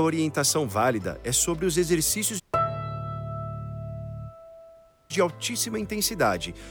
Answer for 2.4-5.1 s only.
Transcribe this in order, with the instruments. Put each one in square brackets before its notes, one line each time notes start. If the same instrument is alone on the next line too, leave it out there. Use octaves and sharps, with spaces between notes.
[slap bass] D1 B2 [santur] E5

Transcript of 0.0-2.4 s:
orientação válida é sobre os exercícios